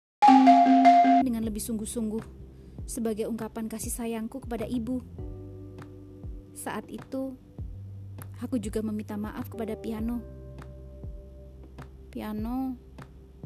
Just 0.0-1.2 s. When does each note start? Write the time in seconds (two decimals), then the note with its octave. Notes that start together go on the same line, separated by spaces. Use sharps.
0.22 G#5
0.28 C4 G5
0.47 F5
0.66 C4
0.85 F5
1.04 C4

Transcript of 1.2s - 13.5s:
dengan lebih sungguh-sungguh sebagai ungkapan kasih sayangku kepada ibu. Saat itu, aku juga meminta maaf kepada piano. Piano,